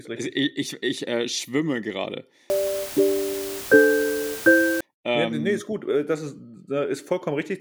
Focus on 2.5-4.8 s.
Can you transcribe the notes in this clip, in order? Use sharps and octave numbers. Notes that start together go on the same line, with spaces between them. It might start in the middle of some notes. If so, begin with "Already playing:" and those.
Already playing: G4 D5
D4 G4 D5
D4 A4 C5 G6
E4 C5 G6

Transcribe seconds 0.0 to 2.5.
Ist richtig. Ich, ich, ich äh, schwimme gerade.